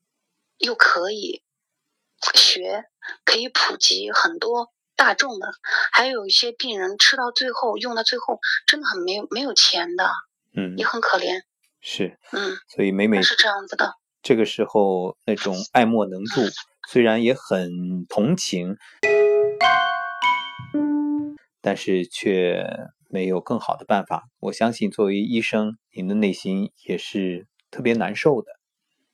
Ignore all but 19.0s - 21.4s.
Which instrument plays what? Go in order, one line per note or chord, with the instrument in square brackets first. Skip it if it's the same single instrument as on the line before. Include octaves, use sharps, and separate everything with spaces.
[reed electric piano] G#4 E5 [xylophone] B6 D#7
[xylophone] F5 F#5 C6 [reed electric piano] C#6 F#6 G6
[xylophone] B5 C#7 G7
[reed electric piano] D4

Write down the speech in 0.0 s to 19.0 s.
又可以学，可以普及很多大众的，还有一些病人吃到最后用到最后真的很没有没有钱的，嗯，也很可怜，是，嗯，所以每每是这样子的，这个时候那种爱莫能助，虽然也很同情，